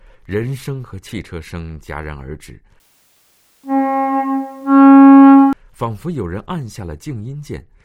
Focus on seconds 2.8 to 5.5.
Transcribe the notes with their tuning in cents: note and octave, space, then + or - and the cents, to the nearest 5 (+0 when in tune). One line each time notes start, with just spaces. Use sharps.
C#4 -45
C#4 -20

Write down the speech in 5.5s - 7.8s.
仿佛有人按下了静音键，